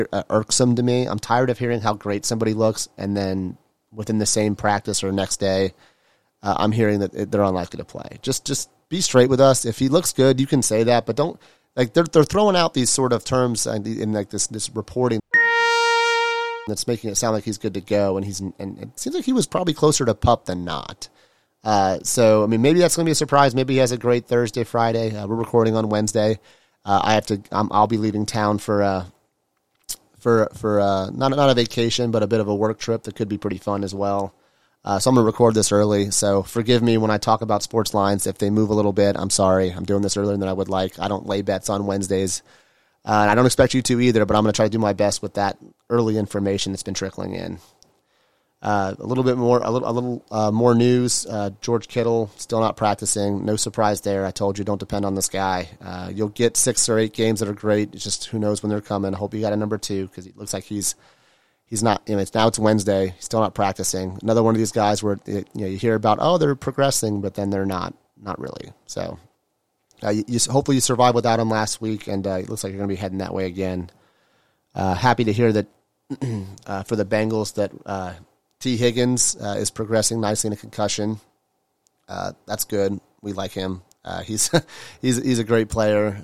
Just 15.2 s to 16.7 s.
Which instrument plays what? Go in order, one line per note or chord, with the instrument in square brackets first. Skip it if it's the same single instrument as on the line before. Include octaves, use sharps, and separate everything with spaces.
[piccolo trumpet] A#4 [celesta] A#6